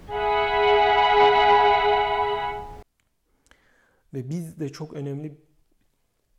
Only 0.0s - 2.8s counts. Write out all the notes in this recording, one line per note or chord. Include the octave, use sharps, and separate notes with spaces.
G#4 E5 F#5 B5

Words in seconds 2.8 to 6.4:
Ve biz de çok önemli